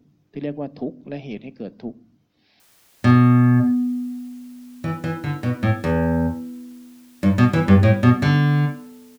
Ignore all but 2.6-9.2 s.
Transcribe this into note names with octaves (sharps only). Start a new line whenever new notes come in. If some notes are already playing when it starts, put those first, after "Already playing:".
B2
E3
E3
D3
B2
A2
E2
G2
B2
E3
G2
A2
B2
D3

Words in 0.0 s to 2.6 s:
ที่เรียกว่าทุกข์และเหตุให้เกิดทุกข์